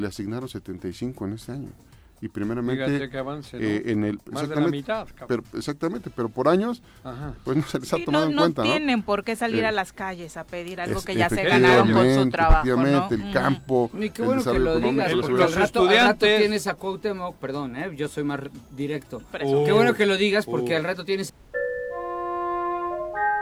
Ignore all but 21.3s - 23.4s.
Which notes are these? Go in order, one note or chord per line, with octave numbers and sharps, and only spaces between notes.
B4 C#5 A6
F4
D#5
G#4 G#5 G6 A#6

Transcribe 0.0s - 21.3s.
le asignaron 75 en este año y primeramente eh, en el más de la mitad pero, exactamente pero por años pues no se les ha tomado en cuenta no tienen por qué salir a las calles a pedir algo que ya se ganaron con su trabajo efectivamente el campo y qué bueno que lo digas porque los estudiantes. tienes a Cuauhtémoc perdón eh, yo soy más directo. Qué bueno que lo digas porque al rato tienes